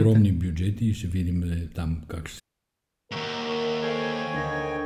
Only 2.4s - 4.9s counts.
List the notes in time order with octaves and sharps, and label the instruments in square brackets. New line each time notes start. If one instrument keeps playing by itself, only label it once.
[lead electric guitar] D#2 G#2 [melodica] F#4 E5 A#5 [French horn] A#4
[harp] A4 C5 F5 [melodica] C#5 G5 G#5
[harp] D2 A#6 [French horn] D#3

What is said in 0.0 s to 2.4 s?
огромни бюджети и ще видим е, там как ще